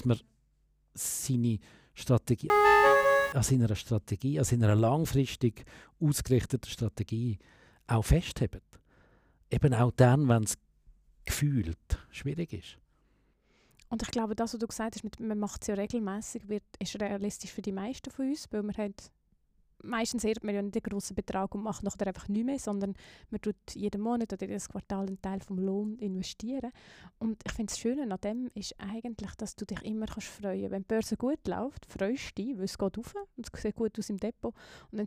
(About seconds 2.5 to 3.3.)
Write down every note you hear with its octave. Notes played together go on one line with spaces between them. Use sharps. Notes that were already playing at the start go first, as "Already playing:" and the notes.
Already playing: G#4
A5
C#5
C#5